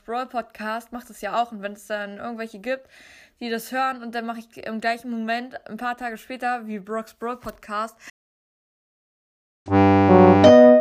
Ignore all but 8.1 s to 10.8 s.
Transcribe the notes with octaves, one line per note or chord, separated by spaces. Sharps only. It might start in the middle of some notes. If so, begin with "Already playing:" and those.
G2
F#3
B3 D#5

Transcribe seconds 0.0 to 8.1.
Brawl Podcast macht das ja auch. Und wenn es dann irgendwelche gibt, die das hören und dann mache ich im gleichen Moment, ein paar Tage später, wie Brock's Brawl Podcast,